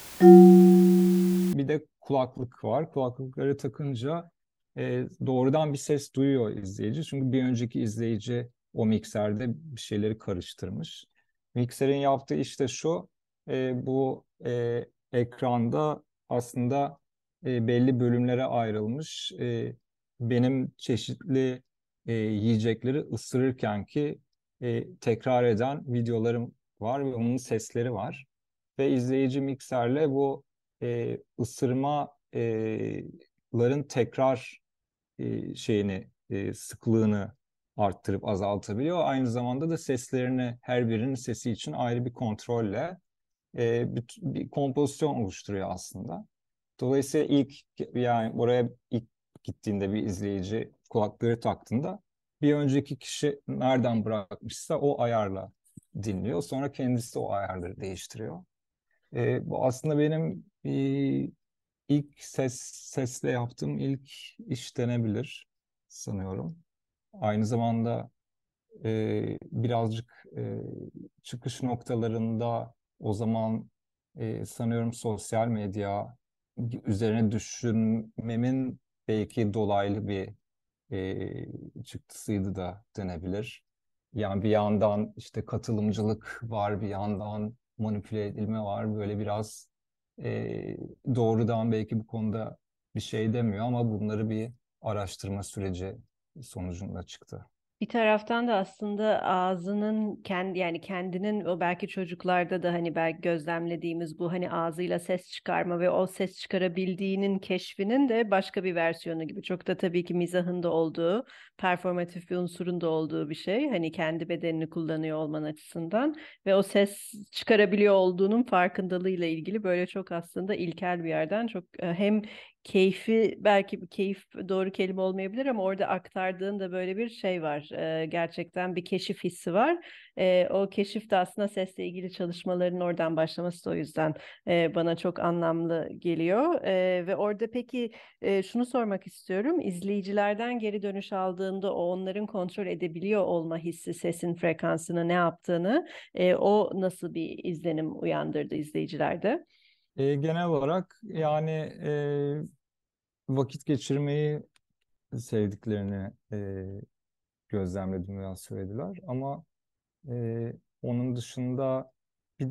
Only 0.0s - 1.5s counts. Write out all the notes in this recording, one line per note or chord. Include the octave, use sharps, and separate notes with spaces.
F#3 F4 F#5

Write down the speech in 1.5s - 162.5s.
bir de kulaklık var. Kulaklıkları takınca e, doğrudan bir ses duyuyor izleyici. Çünkü bir önceki izleyici o mikserde bir şeyleri karıştırmış. Mikserin yaptığı işte şu, e, bu e, ekranda aslında e, belli bölümlere ayrılmış e, benim çeşitli e, yiyecekleri ısırırken ki e, tekrar eden videolarım var ve onun sesleri var. Ve izleyici mikserle bu e, ısırmaların tekrar şeyini sıklığını arttırıp azaltabiliyor. Aynı zamanda da seslerini her birinin sesi için ayrı bir kontrolle bir, bir kompozisyon oluşturuyor aslında. Dolayısıyla ilk yani oraya ilk gittiğinde bir izleyici kulakları taktığında bir önceki kişi nereden bırakmışsa o ayarla dinliyor. Sonra kendisi o ayarları değiştiriyor. E, bu aslında benim e, ilk ses sesle yaptığım ilk iş denebilir sanıyorum. Aynı zamanda e, birazcık e, çıkış noktalarında o zaman e, sanıyorum sosyal medya üzerine düşünmemin belki dolaylı bir e, çıktısıydı da denebilir. Yani bir yandan işte katılımcılık var, bir yandan manipüle edilme var. Böyle biraz e, doğrudan belki bu konuda bir şey demiyor ama bunları bir araştırma süreci sonucunda çıktı. Bir taraftan da aslında ağzının kendi yani kendinin o belki çocuklarda da hani belki gözlemlediğimiz bu hani ağzıyla ses çıkarma ve o ses çıkarabildiğinin keşfinin de başka bir versiyonu gibi. Çok da tabii ki mizahında olduğu, performatif bir unsurunda olduğu bir şey. Hani kendi bedenini kullanıyor olman açısından ve o ses çıkarabiliyor olduğunun farkındalığıyla ilgili böyle çok aslında ilkel bir yerden çok e, hem keyfi belki keyif doğru kelime olmayabilir ama orada aktardığın da böyle bir şey var. Ee, gerçekten bir keşif hissi var. Ee, o keşif de aslında sesle ilgili çalışmaların oradan başlaması da o yüzden e, bana çok anlamlı geliyor. E, ve orada peki e, şunu sormak istiyorum. İzleyicilerden geri dönüş aldığında o onların kontrol edebiliyor olma hissi sesin frekansını ne yaptığını e, o nasıl bir izlenim uyandırdı izleyicilerde? E, genel olarak yani e, vakit geçirmeyi sevdiklerini e, gözlemledim veya söylediler. Ama e, onun dışında bir